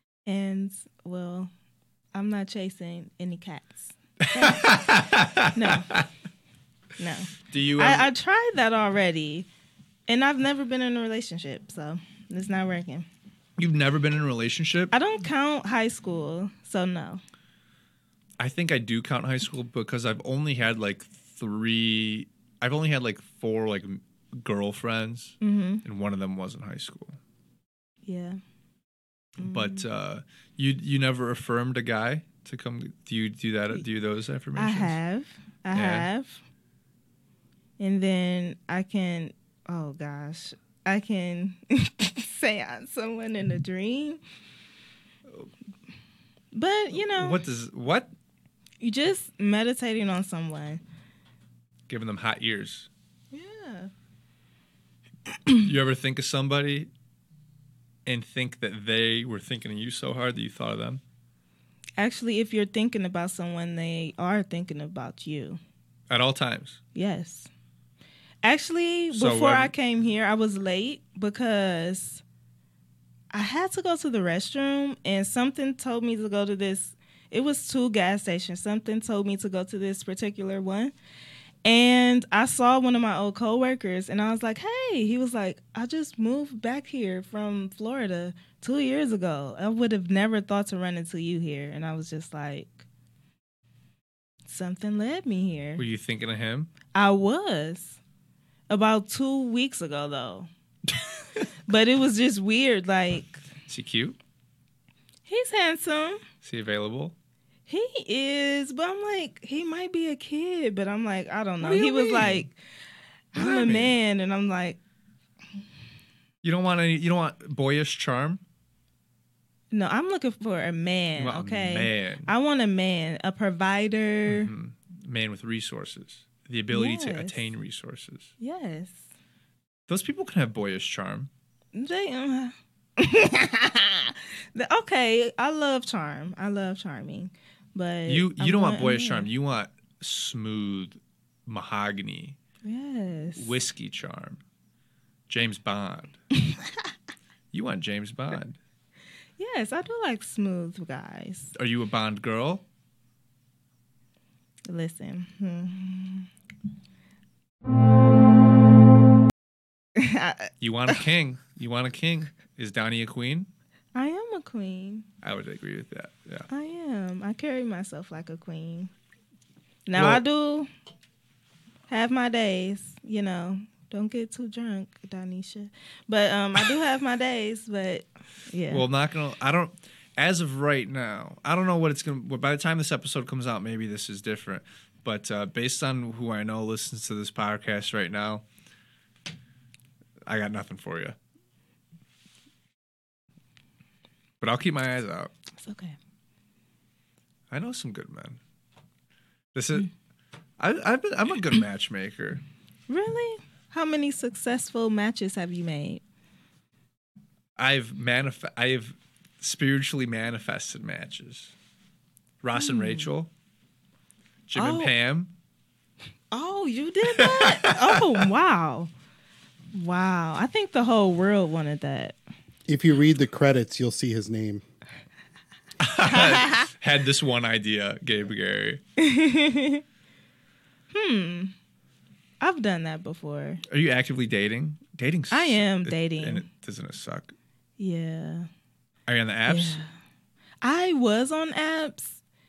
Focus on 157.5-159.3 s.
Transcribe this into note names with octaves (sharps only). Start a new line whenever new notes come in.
A#2 A3 C4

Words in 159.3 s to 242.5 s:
You want a king. You want a king. Is Donnie a queen? I am a queen. I would agree with that. Yeah. I am. I carry myself like a queen. Now Well- I do have my days, you know. Don't get too drunk, Donesha. But um I do have my days, but yeah. Well, not gonna. I don't. As of right now, I don't know what it's gonna. Well, by the time this episode comes out, maybe this is different. But uh, based on who I know listens to this podcast right now, I got nothing for you. But I'll keep my eyes out. it's okay. I know some good men. This is. I, I've been. I'm a good matchmaker. Really? How many successful matches have you made? I've manif- I have spiritually manifested matches. Ross and Rachel, Jim and Hmm. Oh. Pam. Oh, you did that? oh, wow. Wow. I think the whole world wanted that. If you read the credits, you'll see his name. Had this one idea, Gabe Gary. Hmm. I've done that before. Are you actively dating? Dating. I am it- dating. and it doesn't it suck? Yeah. Are you on the apps? Yeah. I was on apps